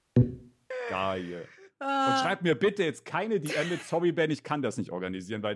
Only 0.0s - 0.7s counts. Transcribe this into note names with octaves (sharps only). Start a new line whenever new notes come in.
B2